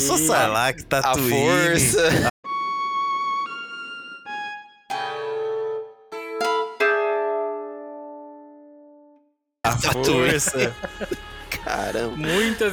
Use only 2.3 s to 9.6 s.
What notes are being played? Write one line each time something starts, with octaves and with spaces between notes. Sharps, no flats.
C#6
F6
G#5
A#2 C#3 A3 G5 G#5
E4 A4
F5 B5
D4 G#4 E5 G6